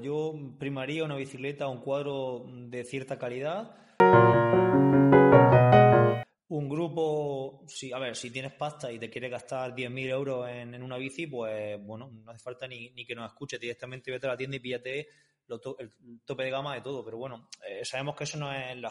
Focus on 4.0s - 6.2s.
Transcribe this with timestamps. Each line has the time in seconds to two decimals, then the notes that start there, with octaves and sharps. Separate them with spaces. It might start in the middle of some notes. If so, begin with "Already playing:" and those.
Already playing: F#3 A#4
4.13 A#2
4.33 A#2
4.53 F#3
4.73 C#3
4.93 C#3
5.12 F#3 G#4 B4
5.32 B2 A#4 C#5
5.52 B2 B4 D#5
5.72 G#3 D#5 F#5
5.92 A#2